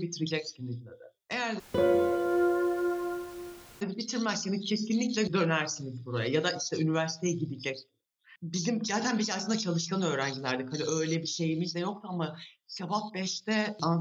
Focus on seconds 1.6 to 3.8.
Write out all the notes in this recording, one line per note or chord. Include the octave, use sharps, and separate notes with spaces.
F4 B4 C#5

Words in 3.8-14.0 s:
dedi bitirmezseniz kesinlikle dönersiniz buraya ya da işte üniversiteye gideceksiniz. Bizim zaten biz aslında çalışkan öğrencilerdik. Hani öyle bir şeyimiz de yoktu ama sabah 5'te A